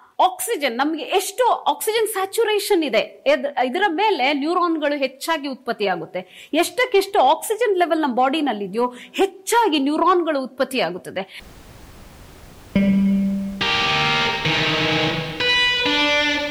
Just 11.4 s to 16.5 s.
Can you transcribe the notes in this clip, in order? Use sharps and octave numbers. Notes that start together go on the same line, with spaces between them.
G3
G4 A#4
D#3 E3
B4
D4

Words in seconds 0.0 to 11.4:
ಆಕ್ಸಿಜನ್ ನಮಗೆ ಎಷ್ಟು ಆಕ್ಸಿಜನ್ ಸ್ಯಾಚುರೇಷನ್ ಇದೆ ಇದರ ಮೇಲೆ ನ್ಯೂರಾನ್ಗಳು ಹೆಚ್ಚಾಗಿ ಉತ್ಪತ್ತಿಯಾಗುತ್ತೆ. ಎಷ್ಟಕ್ಕೆಷ್ಟು ಆಕ್ಸಿಜನ್ ಲೆವೆಲ್ ನಮ್ಮ ಬಾಡಿನಲ್ಲಿ ಇದೆಯೋ ಹೆಚ್ಚಾಗಿ ನ್ಯೂರಾನ್ಗಳು ಉತ್ಪತ್ತಿಯಾಗುತ್ತದೆ.